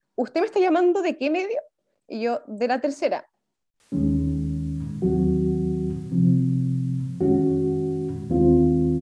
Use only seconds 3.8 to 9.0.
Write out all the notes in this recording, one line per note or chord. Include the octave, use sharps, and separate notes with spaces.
D#2 D#3 G#3 C#4
D#2 D#3 F#3 C4 F#4
C3 F3 C4
F2 D#3 G#3 C#4 F#4
D#2 D#3 G#3 C4 F4